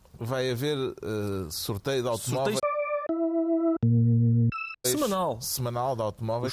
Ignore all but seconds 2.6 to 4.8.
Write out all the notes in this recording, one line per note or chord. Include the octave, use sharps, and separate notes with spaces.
D5
E4
A#2
E6